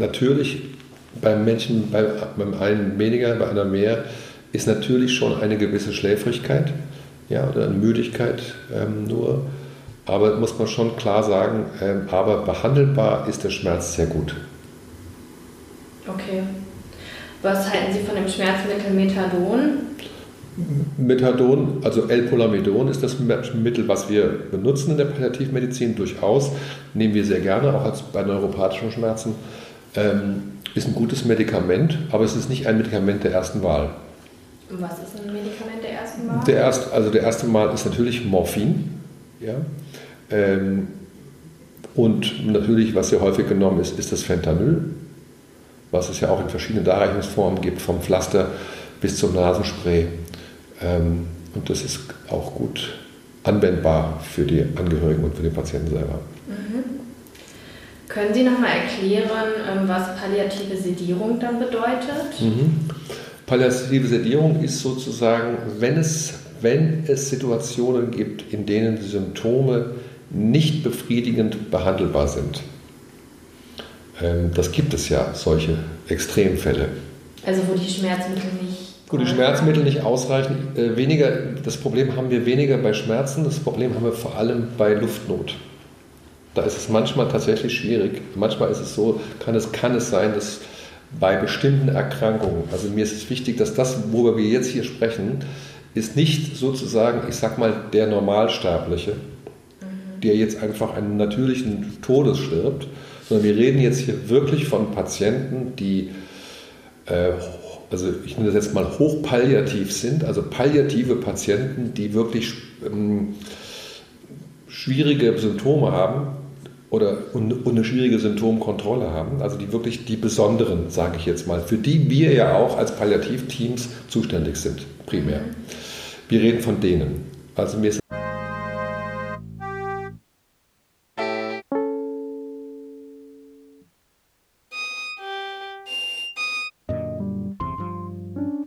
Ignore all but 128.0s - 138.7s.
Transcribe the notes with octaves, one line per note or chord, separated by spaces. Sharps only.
A1 G#3 C5 D#5
G4
A2 G4 A4 E5
C#4 A4
D#6
G4
F7
D#6
F#2 A#2 D3 D#5
G3
G1 E2 C3 C6
G2 F3
C#4 D4